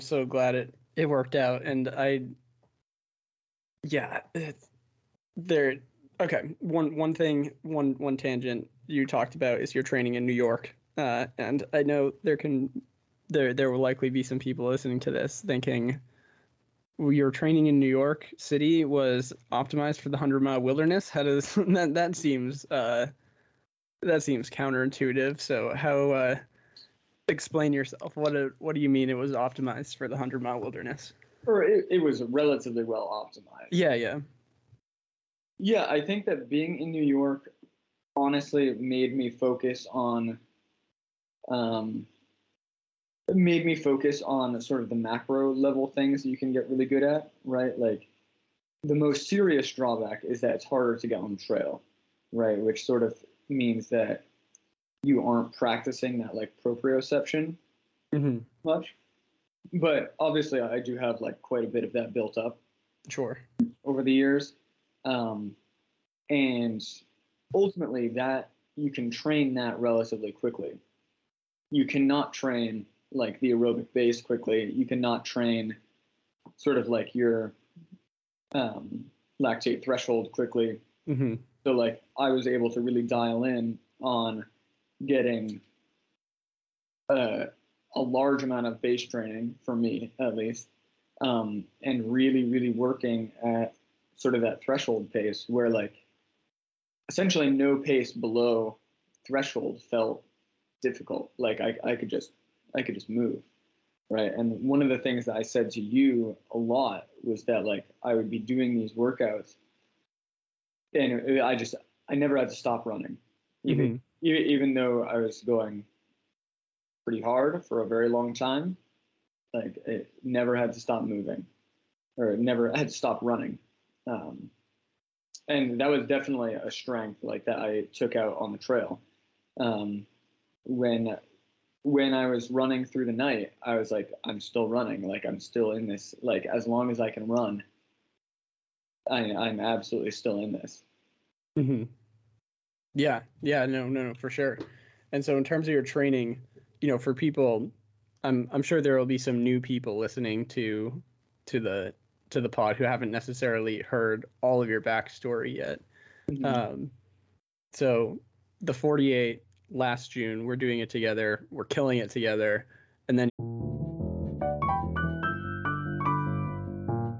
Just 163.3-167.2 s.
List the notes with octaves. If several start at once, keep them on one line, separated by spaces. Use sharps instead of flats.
A#2
D2
E3
E1
D2
D2 D5 F#5
E1 C#6
G5 B5
E1
D6 F#6
E3
G1 E6 G6
G1
D3 D6 F#6
G1
C#6
D3 B5 D6
G1
G1
G1
A#2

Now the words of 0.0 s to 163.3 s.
so glad it it worked out, and I. Yeah, there. Okay, one one thing, one one tangent you talked about is your training in New York, uh, and I know there can there there will likely be some people listening to this thinking well, your training in New York City was optimized for the hundred mile wilderness. How does that that seems uh that seems counterintuitive. So how uh explain yourself. What do, what do you mean it was optimized for the hundred mile wilderness? Or it, it was relatively well optimized. Yeah, yeah. Yeah, I think that being in New York honestly made me focus on um, made me focus on sort of the macro level things that you can get really good at, right? Like the most serious drawback is that it's harder to get on the trail, right? Which sort of means that you aren't practicing that like proprioception Mm-hmm. much. But obviously, I do have like quite a bit of that built up Sure. over the years. Um, and ultimately, that you can train that relatively quickly. You cannot train like the aerobic base quickly. You cannot train sort of like your um, lactate threshold quickly. Mm-hmm. So like I was able to really dial in on getting uh, a large amount of base training for me at least, um, and really really working at sort of that threshold pace where like essentially no pace below threshold felt difficult. Like I, I could just I could just move. Right. And one of the things that I said to you a lot was that like I would be doing these workouts and I just I never had to stop running. Even Mm-hmm. even, even though I was going pretty hard for a very long time, like it never had to stop moving, or never had to stop running, um, and that was definitely a strength like that I took out on the trail. Um, when when I was running through the night, I was like, I'm still running, like I'm still in this, like as long as I can run, I, I'm absolutely still in this. Mm-hmm. Yeah, yeah, no, no, no, for sure. And so, in terms of your training, you know, for people, I'm I'm sure there will be some new people listening to to the to the pod who haven't necessarily heard all of your backstory yet. Um, so the 48 last June, we're doing it together, we're killing it together, and then